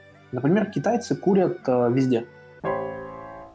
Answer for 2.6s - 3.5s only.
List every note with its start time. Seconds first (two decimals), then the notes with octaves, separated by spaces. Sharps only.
2.64 A1 G4 C5 C#5 B5 C6